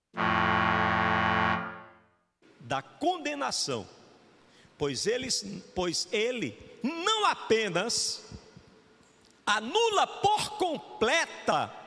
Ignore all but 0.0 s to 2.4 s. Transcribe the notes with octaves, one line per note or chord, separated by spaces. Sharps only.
F2 A2